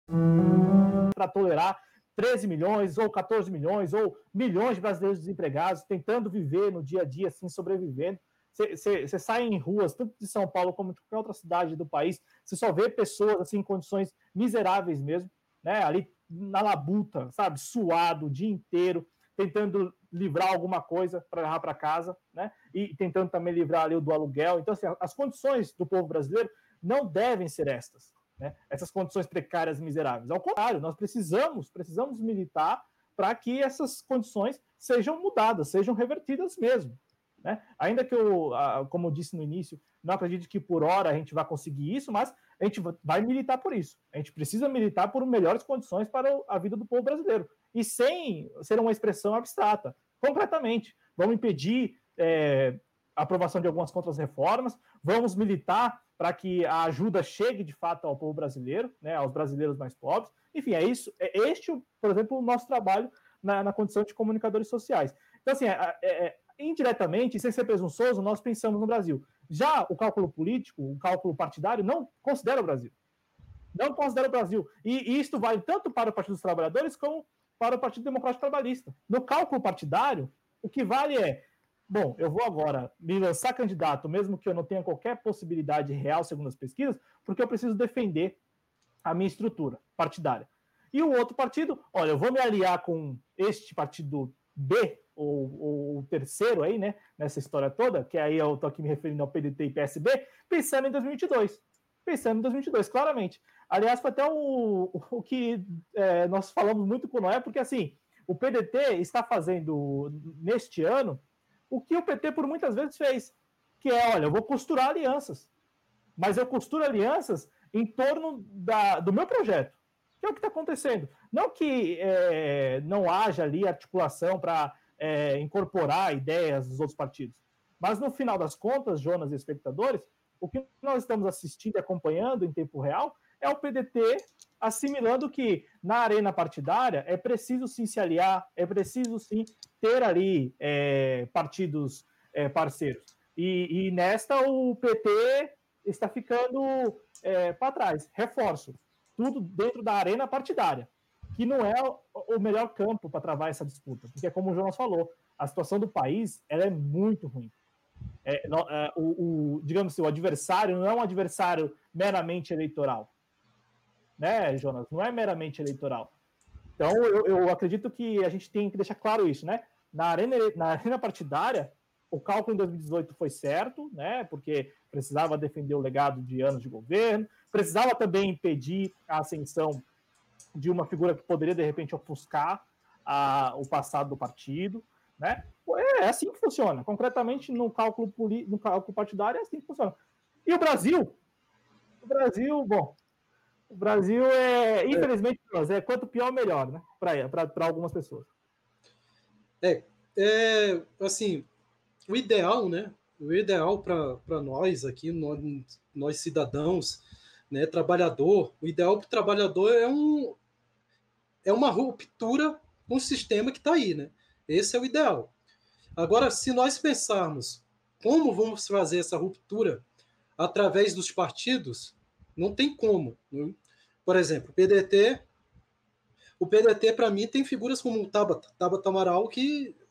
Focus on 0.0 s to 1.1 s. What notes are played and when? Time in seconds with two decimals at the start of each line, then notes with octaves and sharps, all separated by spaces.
0.10 E3
0.39 F#3
0.68 G3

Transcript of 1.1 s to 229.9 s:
para tolerar 13 milhões ou 14 milhões ou milhões de brasileiros desempregados tentando viver no dia a dia, assim, sobrevivendo. Você sai em ruas, tanto de São Paulo como de qualquer outra cidade do país, você só vê pessoas assim, em condições miseráveis mesmo, né? Ali na labuta, sabe? Suado o dia inteiro, tentando livrar alguma coisa para levar para casa, né? E tentando também livrar ali do aluguel. Então, assim, as condições do povo brasileiro não devem ser estas, né? Essas condições precárias e miseráveis. Ao contrário, nós precisamos, precisamos militar para que essas condições sejam mudadas, sejam revertidas mesmo. Né? Ainda que eu, como eu disse no início, não acredito que por hora a gente vai conseguir isso, mas a gente vai militar por isso. A gente precisa militar por melhores condições para a vida do povo brasileiro e sem ser uma expressão abstrata. Concretamente, vamos impedir é, a aprovação de algumas contra-reformas, vamos militar para que a ajuda chegue de fato ao povo brasileiro, né, aos brasileiros mais pobres. Enfim, é isso. É este, por exemplo, o nosso trabalho na, na condição de comunicadores sociais. Então, assim, é, é, é, indiretamente, sem ser presunçoso, nós pensamos no Brasil. Já o cálculo político, o cálculo partidário, não considera o Brasil. Não considera o Brasil. E, e isto vale tanto para o Partido dos Trabalhadores como para o Partido Democrático Trabalhista. No cálculo partidário, o que vale é, bom, eu vou agora me lançar candidato, mesmo que eu não tenha qualquer possibilidade real, segundo as pesquisas, porque eu preciso defender a minha estrutura partidária. E o outro partido, olha, eu vou me aliar com este partido B, ou, o terceiro aí, né, nessa história toda, que aí eu tô aqui me referindo ao PDT e PSB, pensando em 2022. Pensando em 2022, claramente. Aliás, foi até o, o que é, nós falamos muito com o Noé, porque assim, o PDT está fazendo neste ano o que o PT por muitas vezes fez, que é, olha, eu vou costurar alianças, mas eu costuro alianças em torno da, do meu projeto, que é o que está acontecendo. Não que é, não haja ali articulação para é, incorporar ideias dos outros partidos, mas no final das contas, Jonas e espectadores, o que nós estamos assistindo e acompanhando em tempo real é o PDT assimilando que na arena partidária é preciso sim se aliar, é preciso sim ter ali é, partidos é, parceiros. E, e, nesta o PT está ficando é, para trás. Reforço, tudo dentro da arena partidária, que não é o melhor campo para travar essa disputa, porque como o Jonas falou, a situação do país ela é muito ruim. É, é, o, o, digamos assim, o adversário não é um adversário meramente eleitoral né, Jonas? Não é meramente eleitoral. Então, eu, eu acredito que a gente tem que deixar claro isso, né? Na arena, na arena partidária, o cálculo em 2018 foi certo, né? Porque precisava defender o legado de anos de governo, precisava também impedir a ascensão de uma figura que poderia, de repente, ofuscar a, o passado do partido, né? É, é assim que funciona. Concretamente, no cálculo, no cálculo partidário, é assim que funciona. E o Brasil? O Brasil, bom, o Brasil é, infelizmente, é quanto pior, melhor, né? Para algumas pessoas. É, é, assim, o ideal, né? O ideal para nós aqui, nós, nós cidadãos, né, trabalhador, o ideal para o trabalhador é, um, é uma ruptura com o sistema que está aí. Né? Esse é o ideal. Agora, se nós pensarmos como vamos fazer essa ruptura através dos partidos, não tem como. Né? Por exemplo, o PDT, o PDT para mim tem figuras como o Tabata, Tabata Amaral que,